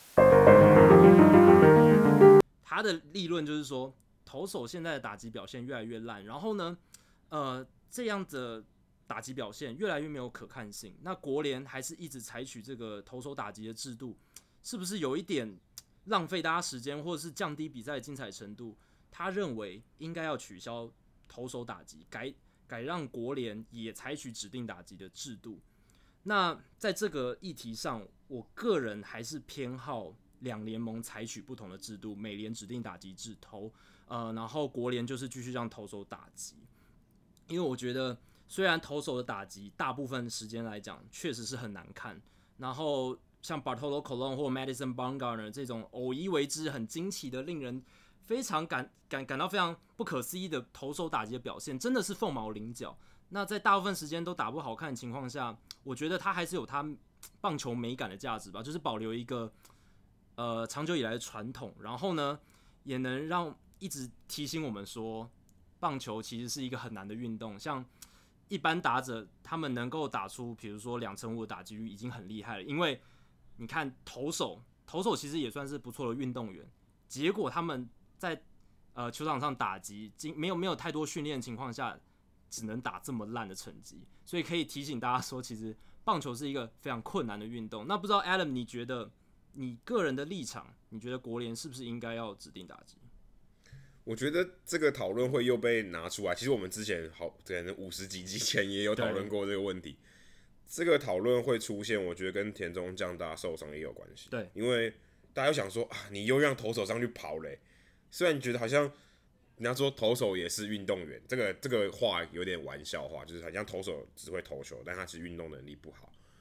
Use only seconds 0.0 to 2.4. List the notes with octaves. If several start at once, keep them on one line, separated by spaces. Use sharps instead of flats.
G1 C5
G1 A#4
G#2 C5
D#3
F2 A#4
F3 G4
G3 F4
G2 D#4
G3 F4
F2 G4
D#3 A#4
A#3
G#3
D3
G4